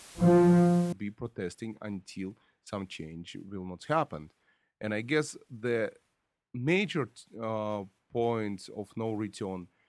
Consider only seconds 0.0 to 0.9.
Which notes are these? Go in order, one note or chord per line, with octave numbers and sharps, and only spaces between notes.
F3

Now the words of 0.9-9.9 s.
be protesting until some change will not happen. And I guess the major uh, points of no return